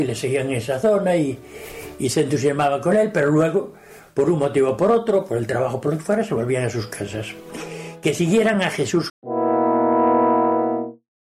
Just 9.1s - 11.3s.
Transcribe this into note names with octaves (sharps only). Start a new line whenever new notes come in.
B2 A#3 B3 E4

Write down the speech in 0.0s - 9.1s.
le seguían en esa zona y, y se entusiasmaban con él, pero luego, por un motivo o por otro, por el trabajo por lo que fuera, se volvían a sus casas. Que siguieran a Jesús